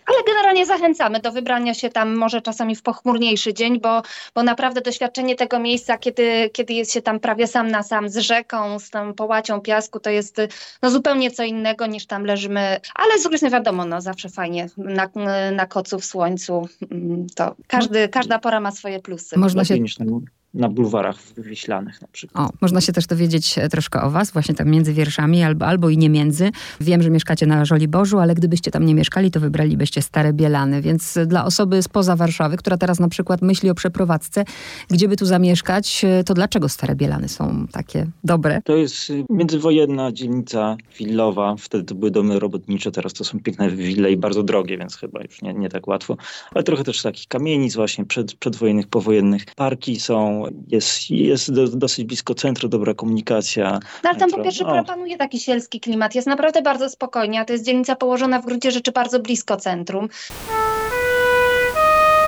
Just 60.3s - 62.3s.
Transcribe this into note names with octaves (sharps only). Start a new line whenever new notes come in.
A4
B4
D#5